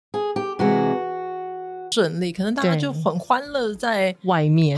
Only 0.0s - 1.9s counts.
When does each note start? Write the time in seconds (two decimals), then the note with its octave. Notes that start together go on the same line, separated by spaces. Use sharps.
0.14 G#4
0.36 G4
0.59 C3 E3 G#3 F#4